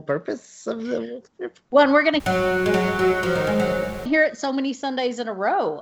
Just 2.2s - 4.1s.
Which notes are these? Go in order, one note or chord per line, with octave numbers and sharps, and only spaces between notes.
F#3
G#3
F#3
F#3
F3
D#3
G#3
F#3